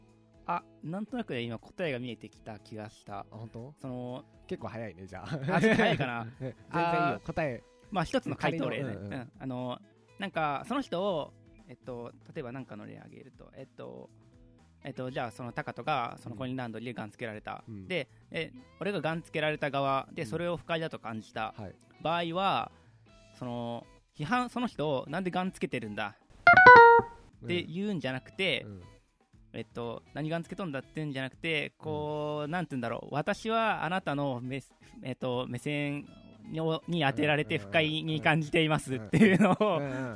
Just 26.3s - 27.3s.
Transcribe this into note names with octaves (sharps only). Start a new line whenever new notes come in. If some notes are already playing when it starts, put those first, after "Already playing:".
F5
F#5
B4
A#4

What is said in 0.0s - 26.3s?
あなんとなくね今答えが見えてきた気がした。あ本当？その結構早いねじゃあ。あ早いかな。全然いいあよ答え。まあ一つの回答例ね、うんうん。うん。あのなんかその人をえっと例えば何かの例挙げるとえっとえっと、じゃあそのタカトがそのコインランドリーでガンつけられた、うん。でえ俺がガンつけられた側でうん。それを不快だと感じたはい。場合は、その批判その人をなんでガンつけてるんだ？